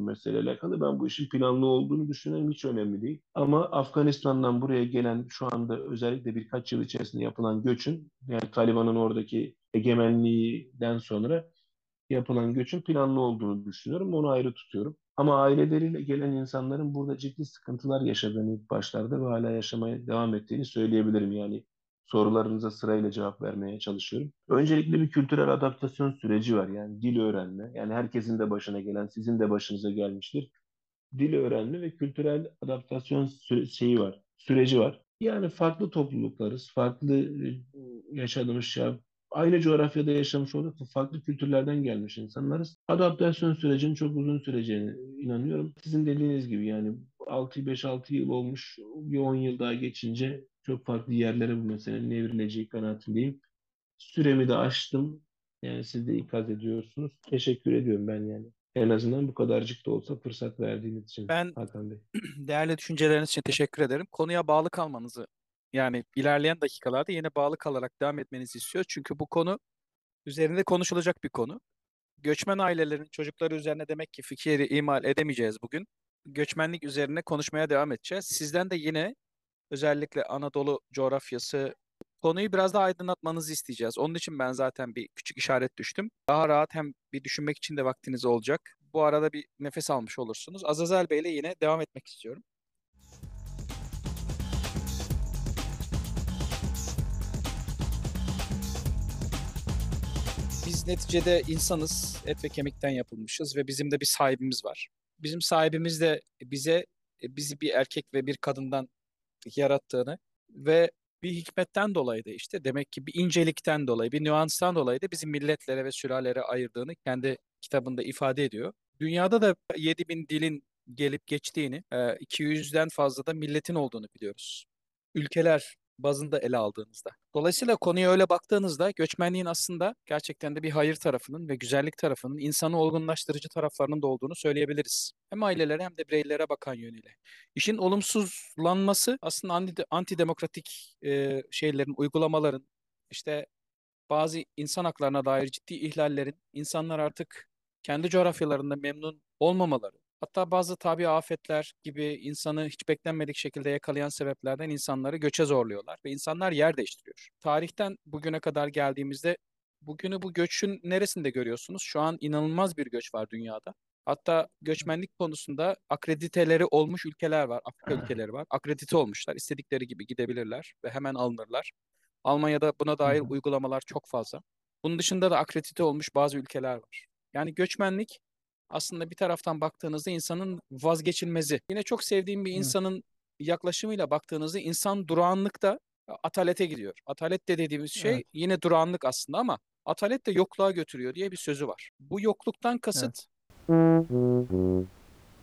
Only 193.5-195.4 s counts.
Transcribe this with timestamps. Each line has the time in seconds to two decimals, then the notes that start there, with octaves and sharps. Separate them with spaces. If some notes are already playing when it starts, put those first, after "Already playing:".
193.69 E3
194.11 B2
194.51 F#2